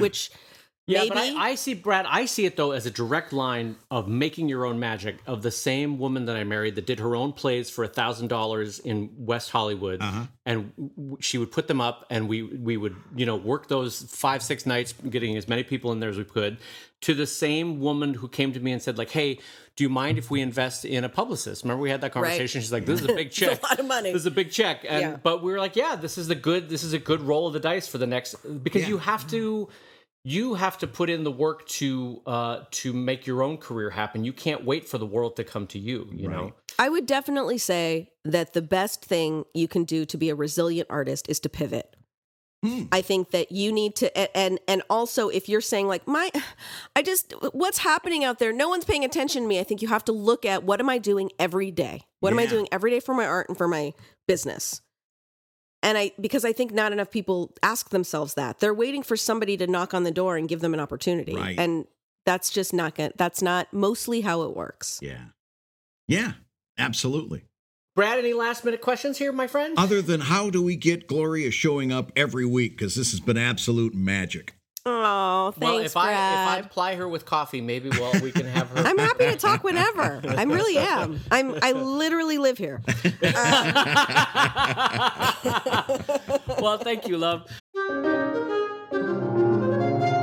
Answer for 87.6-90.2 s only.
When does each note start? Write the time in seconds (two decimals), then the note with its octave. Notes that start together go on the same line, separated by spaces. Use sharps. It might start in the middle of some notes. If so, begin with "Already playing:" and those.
87.74 G4
87.89 C#4
88.03 D#4 G4
88.13 C#4
88.33 A#4
88.47 G#4
88.91 C#4 G4
89.01 G3
89.06 F4
89.11 C3
89.21 A#2 D#4
89.35 A#2 F4
89.50 G#2 F4
89.60 C5
89.65 A#2
89.70 C#5
89.79 C#3 F5
89.94 C3
89.99 F5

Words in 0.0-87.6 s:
Which Yeah, maybe but I, I see Brad. I see it though as a direct line of making your own magic of the same woman that I married that did her own plays for a thousand dollars in West Hollywood, Uh-huh. and w- she would put them up, and we we would you know work those five six nights, getting as many people in there as we could. To the same woman who came to me and said like, "Hey, do you mind if we invest in a publicist?" Remember we had that conversation. She's like, "This is a big It's a lot of money. This is a big check." And Yeah. but we were like, "Yeah, this is a good this is a good roll of the dice for the next because Yeah. you have to." You have to put in the work to uh, to make your own career happen. You can't wait for the world to come to you. You know, I would definitely say that the best thing you can do to be a resilient artist is to pivot. Hmm. I think that you need to and and also if you're saying like my I just what's happening out there no one's paying attention to me I think you have to look at what am I doing every day what am I doing every day for my art and for my business and I because I think not enough people ask themselves that they're waiting for somebody to knock on the door and give them an opportunity Right. and that's just not going that's not mostly how it works Yeah. Yeah. Absolutely. Brad, any last minute questions here, my friend? Other than how do we get Gloria showing up every week? Because this has been absolute magic. Oh, thanks, well, if I Brad. if I ply her with coffee, maybe well we can have her. I'm happy to talk whenever. I really am. I'm. I literally live here. well, well, thank you, love.